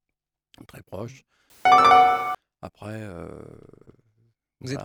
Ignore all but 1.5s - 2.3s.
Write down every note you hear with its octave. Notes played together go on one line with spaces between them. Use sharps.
F#5
D6
E6
D6
F#5